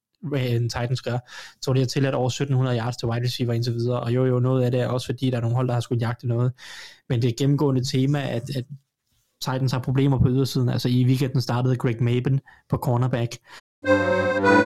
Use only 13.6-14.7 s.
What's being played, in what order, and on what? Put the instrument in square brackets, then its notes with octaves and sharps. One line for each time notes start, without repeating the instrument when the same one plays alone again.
[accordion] G2 C5
F#3
G2
G2
A2 B4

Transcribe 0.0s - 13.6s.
end Titans gør. Så det har tilladt over 1700 yards til wide receiver indtil videre, og jo jo, noget af det er også fordi, der er nogle hold, der har skulle jagte noget. Men det er gennemgående tema, at, at Titans har problemer på ydersiden. Altså i weekenden startede Greg Maben på cornerback,